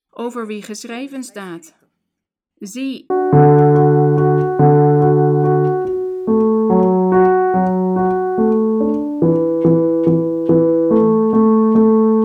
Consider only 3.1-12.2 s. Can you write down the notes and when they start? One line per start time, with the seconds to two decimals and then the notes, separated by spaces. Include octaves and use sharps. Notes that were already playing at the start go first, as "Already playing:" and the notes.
Already playing: D4 F#4
3.32 D3
3.75 F#4
4.17 F#4
4.59 D3
5.01 F#4
5.44 F#4
5.85 F#4
6.27 A3
6.70 F#3
7.12 F#4
7.54 F#3
7.96 F#4
8.38 A3
8.80 D4
9.22 E3
9.65 E3
10.07 E3
10.49 E3
10.91 A3
11.33 A3
11.75 A3